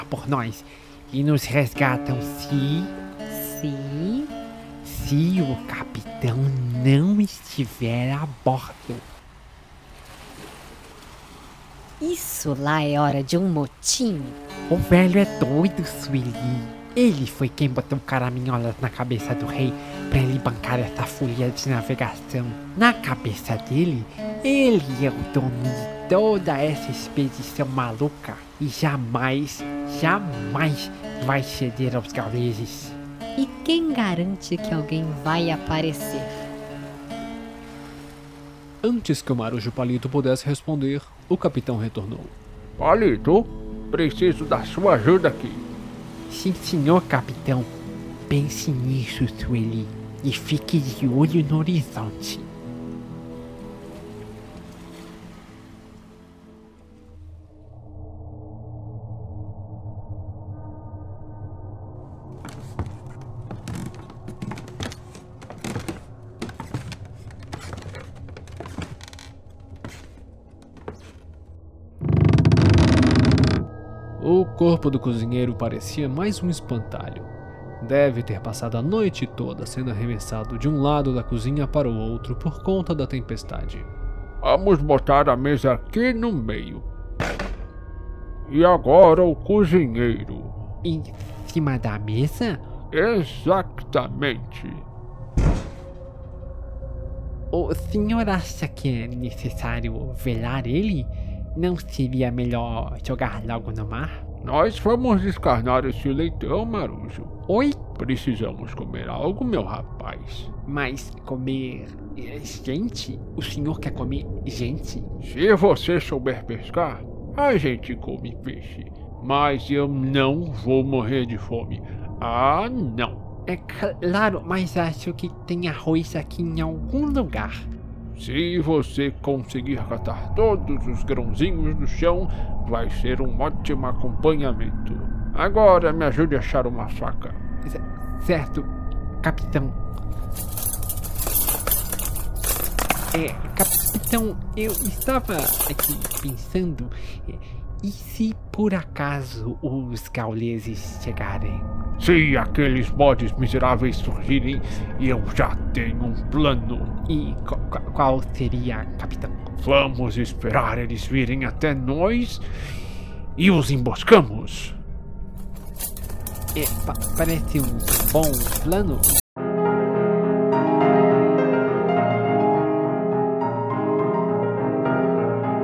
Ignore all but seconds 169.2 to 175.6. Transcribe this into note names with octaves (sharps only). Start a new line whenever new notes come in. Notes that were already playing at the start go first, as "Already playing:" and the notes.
C3 F3 G#3
G#4
C3 G#3 A#4
C5
C3 F3 G#3
C3 G#3
C3 D#3 G#3 A#5
G#5
C3 F3 G#3 F5
D#5
C3 D#3 G#3
C3 G#3 C5
A#4
C3 F3 G#3
F5
A#2 G#3 D#5
F5
C3 D#3 G#3 F5
G#5
C3 D#3 G#3
C3 F3 G#3
C3 G#3 G#5
A#2 G#3 A#5
A#5
C3 D#3 G#3 C6
C3 F3 G#3 C6
A#5
A#2 G#3 G#4
A#4
C3 D#3 G#3 C5
C3 F3 G#3 A#4
A#2 G#3
C3 G#3 G#4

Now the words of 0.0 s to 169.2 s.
por nós e nos resgatam se. Se. Se o capitão não estiver a bordo. Isso lá é hora de um motim. O velho é doido, Sueli. Ele foi quem botou caraminholas na cabeça do rei para ele bancar essa folia de navegação. Na cabeça dele, ele é o dono de toda essa expedição maluca e jamais, jamais vai ceder aos gauleses. E quem garante que alguém vai aparecer? Antes que o Marujo Palito pudesse responder, o capitão retornou. Palito, preciso da sua ajuda aqui. Sim, senhor capitão. Pense nisso, Sueli, e fique de olho no horizonte. Corpo do cozinheiro parecia mais um espantalho. Deve ter passado a noite toda sendo arremessado de um lado da cozinha para o outro por conta da tempestade. Vamos botar a mesa aqui no meio. E agora o cozinheiro. Em cima da mesa? Exatamente. O senhor acha que é necessário velar ele? Não seria melhor jogar logo no mar? Nós vamos descarnar esse leitão, Marujo. Oi? Precisamos comer algo, meu rapaz. Mas comer gente? O senhor quer comer gente? Se você souber pescar, a gente come peixe. Mas eu não vou morrer de fome. Ah, não. É claro, mas acho que tem arroz aqui em algum lugar. Se você conseguir catar todos os grãozinhos do chão, vai ser um ótimo acompanhamento. Agora me ajude a achar uma faca. C- certo, capitão. É, capitão, eu estava aqui pensando. é, E se por acaso os gauleses chegarem? Se aqueles bodes miseráveis surgirem, eu já tenho um plano. E qu- qu- qual seria, capitão? Vamos esperar eles virem até nós e os emboscamos. É, pa- parece um bom plano,